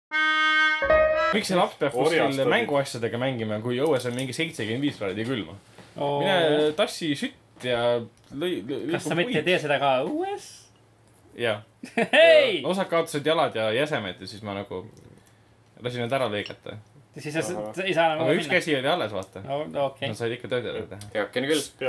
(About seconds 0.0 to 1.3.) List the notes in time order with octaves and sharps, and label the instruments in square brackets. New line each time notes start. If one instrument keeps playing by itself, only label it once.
[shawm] D#4
[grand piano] C#5
D#5
[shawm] E4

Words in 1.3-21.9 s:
miks see laps peab kuskil mänguasjadega mängima, kui õues on mingi seitsekümmend viis kraadi külma? mine tassi sütt ja lõi, lõi. kas sa mitte ei tee seda ka õues? jah, hei, osad kaotasid jalad ja jäsemed ja siis ma nagu lasin need ära lõigata. Siis sa sa ei saa enam aga üks käsi oli alles, vaata. okei Nad, said ikka tööd ära teha. heakene küll.